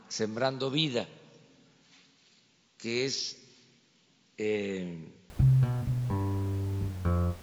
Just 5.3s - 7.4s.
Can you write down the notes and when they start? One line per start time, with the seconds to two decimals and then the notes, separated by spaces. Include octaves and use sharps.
5.39 C3
5.62 B2
5.86 B2
6.09 G2
6.81 F#2
7.04 F2